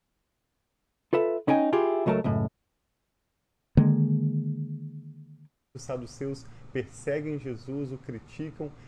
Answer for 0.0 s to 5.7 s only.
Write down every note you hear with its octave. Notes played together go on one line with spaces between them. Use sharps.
F4 A4 B4 E5
B3 C#4 D#4 G5 G#5
E4 F4 G4 G#4
C#2 F#3 A3 A#4 A5
C#2 F#2 A2
D3 D#3 G#3 A#3